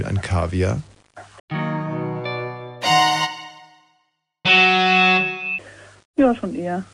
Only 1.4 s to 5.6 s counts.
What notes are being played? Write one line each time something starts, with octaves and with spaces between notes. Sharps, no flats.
D#3 F#3 A#3 D#4
B2
D5
D#3 F#5 A#5 C6
F#3 D#7 E7